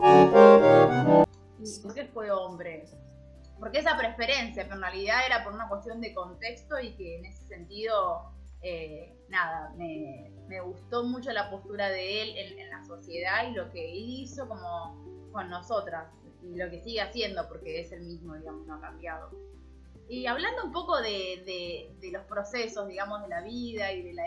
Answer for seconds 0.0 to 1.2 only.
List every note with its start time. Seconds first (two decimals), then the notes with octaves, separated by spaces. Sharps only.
0.01 F#2 D3 F#4 D5 G#5 A#5
0.33 G#3 G4 A#4 C5 C#5 F5
0.60 A#2 D#3 D#4 G4 C#5 F5
0.89 C3 B3 F#5
1.02 E3 G3 B3 D4 D#4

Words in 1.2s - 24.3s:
¿Y por qué fue hombre? Porque esa preferencia, pero en realidad era por una cuestión de contexto y que en ese sentido, eh, nada, me, gustó mucho la postura de él en, la sociedad y lo que él hizo como con nosotras y lo que sigue haciendo porque es el mismo, digamos, no ha cambiado. Y hablando un poco de, de los procesos, digamos, de la vida y de la